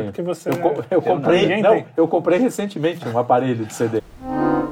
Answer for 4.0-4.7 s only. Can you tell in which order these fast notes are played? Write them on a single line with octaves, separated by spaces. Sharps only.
C4 D3 D#4 B3 F4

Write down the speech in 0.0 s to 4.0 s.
porque você. Eu, co- eu comprei. Ninguém Não, tem. eu comprei recentemente um aparelho de CD.